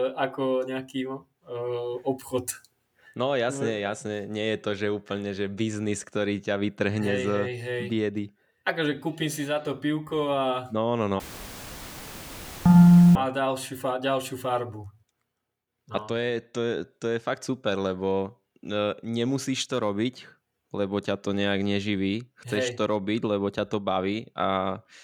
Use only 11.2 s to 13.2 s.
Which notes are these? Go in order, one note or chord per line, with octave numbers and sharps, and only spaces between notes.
F3